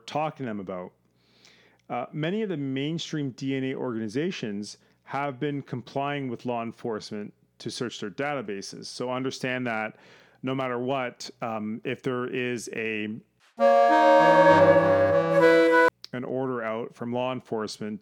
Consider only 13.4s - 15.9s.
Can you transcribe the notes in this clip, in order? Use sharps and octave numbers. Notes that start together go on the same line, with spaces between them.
A#3 C#5
D#4
E3
G2
G2
E3
C#5
E4 B4
E4